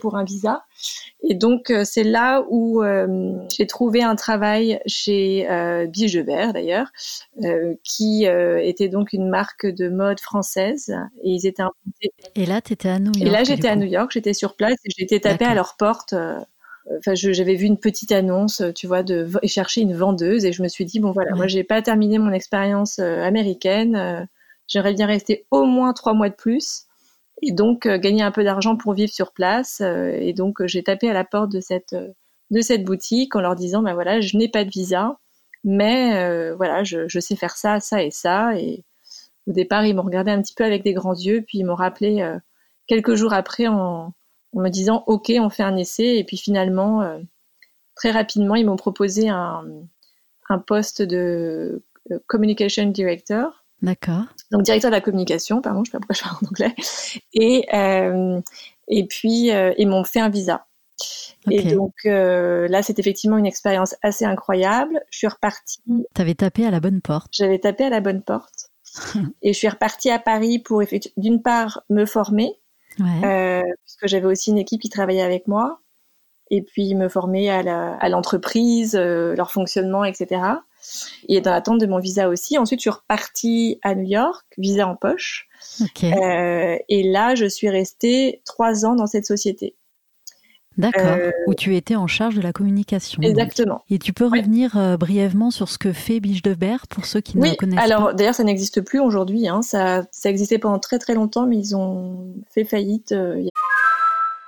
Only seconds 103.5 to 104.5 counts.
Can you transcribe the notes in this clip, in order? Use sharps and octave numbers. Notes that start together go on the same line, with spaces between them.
D#6
C6
G#6
G6
E6